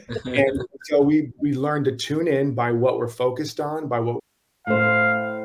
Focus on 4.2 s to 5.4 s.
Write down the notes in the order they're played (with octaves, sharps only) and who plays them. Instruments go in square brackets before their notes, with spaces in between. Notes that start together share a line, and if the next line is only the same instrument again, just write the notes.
[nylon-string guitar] A2 C5 [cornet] F5